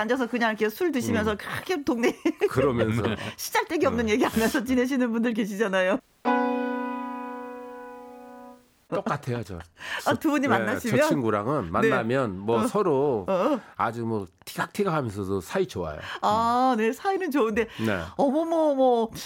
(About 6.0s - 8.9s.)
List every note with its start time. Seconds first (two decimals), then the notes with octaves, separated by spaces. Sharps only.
6.25 B3 C#4 B4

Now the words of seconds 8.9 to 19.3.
똑같아요 저. 아, 두 분이 만나시면 저 친구랑은 만나면 뭐 어. 서로 어. 아주 뭐 티각티각하면서도 사이 좋아요. 아, 네 사이는 좋은데 네. 어머머머